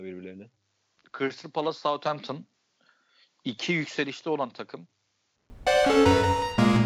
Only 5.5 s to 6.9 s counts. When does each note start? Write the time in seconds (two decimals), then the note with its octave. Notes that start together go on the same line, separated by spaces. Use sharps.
5.67 C5 D5 F#5
5.86 C#4 A4
6.05 F#2 B4 A#5
6.24 A#5
6.58 A#2 G#3 A#3